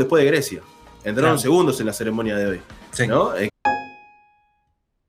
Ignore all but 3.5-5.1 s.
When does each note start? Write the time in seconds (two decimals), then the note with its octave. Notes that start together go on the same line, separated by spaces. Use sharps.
3.65 G#5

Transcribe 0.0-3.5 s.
después de Grecia. Entraron Claro. segundos en la ceremonia de hoy. Sí. ¿no? Eh,